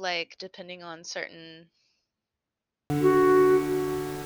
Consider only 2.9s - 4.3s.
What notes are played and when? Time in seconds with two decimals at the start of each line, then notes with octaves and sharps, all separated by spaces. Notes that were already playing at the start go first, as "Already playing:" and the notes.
Already playing: D3
3.01 F#4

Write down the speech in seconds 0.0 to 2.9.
like, depending on certain